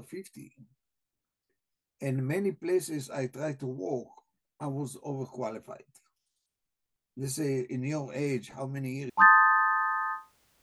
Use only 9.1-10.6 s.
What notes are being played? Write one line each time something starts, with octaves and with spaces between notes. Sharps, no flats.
A5 C6 D#6 G6 A6